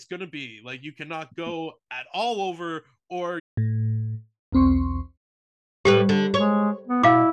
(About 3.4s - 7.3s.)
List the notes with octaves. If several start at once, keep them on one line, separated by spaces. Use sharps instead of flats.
A2
B1 E2 C4 C6 C#6
A2 G3 G4 B4
D3
G#3 C#5
B3
B2 E4 F5 D6